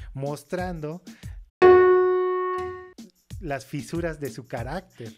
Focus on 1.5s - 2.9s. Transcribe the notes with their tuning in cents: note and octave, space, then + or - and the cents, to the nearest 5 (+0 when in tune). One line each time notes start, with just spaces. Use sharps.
F#4 -15